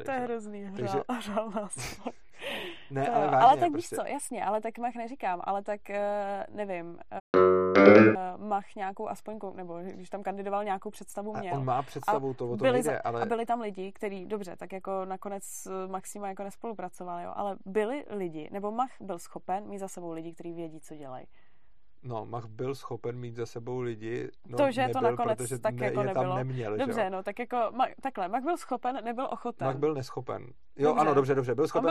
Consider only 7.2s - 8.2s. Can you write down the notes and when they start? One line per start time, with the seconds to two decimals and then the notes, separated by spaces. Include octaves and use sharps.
7.34 F#2
7.75 G2
7.86 G#2
7.95 A2